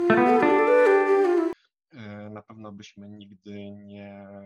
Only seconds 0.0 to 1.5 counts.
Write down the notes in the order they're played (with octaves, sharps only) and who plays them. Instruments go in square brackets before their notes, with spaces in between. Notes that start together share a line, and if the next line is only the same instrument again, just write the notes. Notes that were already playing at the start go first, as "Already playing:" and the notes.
Already playing: [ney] F4
[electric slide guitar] A3
B3
[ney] G4
A4
[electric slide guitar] D4 [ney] F4
[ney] G4
A4
B4
G4
G4
F4
E4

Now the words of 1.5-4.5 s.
e, na pewno byśmy nigdy nie,